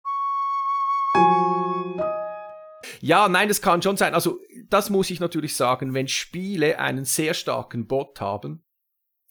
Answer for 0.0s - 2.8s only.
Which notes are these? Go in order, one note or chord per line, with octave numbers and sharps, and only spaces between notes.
C#6
F3 F#3 G#5
D#5 D#6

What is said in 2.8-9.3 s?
Ja, nein, das kann schon sein. Also, das muss ich natürlich sagen, wenn Spiele einen sehr starken Bot haben,